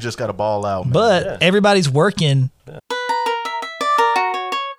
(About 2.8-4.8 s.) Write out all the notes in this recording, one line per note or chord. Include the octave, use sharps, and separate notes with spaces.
B4
A#5
A#4
E5
E5
D5
A#4
F#4
C#5
C#5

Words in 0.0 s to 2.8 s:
just got to ball out. man. But Yeah. everybody's working Yeah.